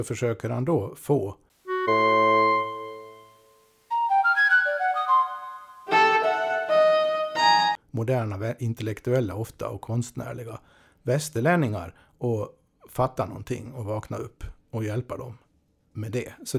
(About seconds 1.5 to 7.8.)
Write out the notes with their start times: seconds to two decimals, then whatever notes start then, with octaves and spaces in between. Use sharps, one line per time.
1.68 F#4
1.88 A2 C6
3.90 A#5
4.09 G5
4.23 F6
4.35 G#6
4.50 F#6
4.65 D5
4.79 F#5
4.95 D#6
5.07 C6
5.88 G4 A4
6.24 E5 F#5
6.69 D#5
7.36 G#5 A#5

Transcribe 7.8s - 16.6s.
moderna intellektuella ofta och konstnärliga västerlänningar att fatta någonting och vakna upp och hjälpa dem med det. Så